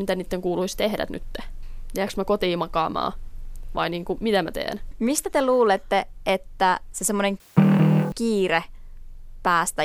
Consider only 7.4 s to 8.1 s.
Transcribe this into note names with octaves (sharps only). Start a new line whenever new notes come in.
D#3 G3
D#3 G3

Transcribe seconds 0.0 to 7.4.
mitä niiden kuuluisi tehdä nyt. Jääkö mä kotiin makaamaan vai niin kuin, mitä mä teen? Mistä te luulette, että se semmoinen